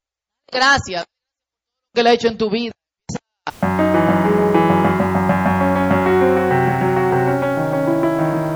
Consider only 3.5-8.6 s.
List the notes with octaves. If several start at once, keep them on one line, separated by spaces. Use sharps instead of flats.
F#2
D#4
E3
F#2
G#3
G#3
E3
F#2
F#2
F#2
F#2
F#2
F#2
C#4
C#4
F#2
F#4
C4
F#4
C3
F#3
F#3
F#4
C3
C#4
C#4
D#3
C#4
E4
E4
D#3
D#3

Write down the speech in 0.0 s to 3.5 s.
Gracias que Él ha hecho en tu vida.